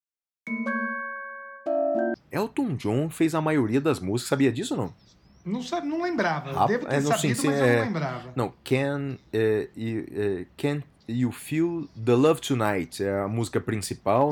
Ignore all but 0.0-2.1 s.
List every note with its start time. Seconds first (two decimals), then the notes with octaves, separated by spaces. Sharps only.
0.47 A3 A#3 C#7
0.66 C#5 C#6 G6 G#6 C#7
1.66 C#4 E4 D5 E5 F5
1.95 A#3 E4 F4 F#5 G6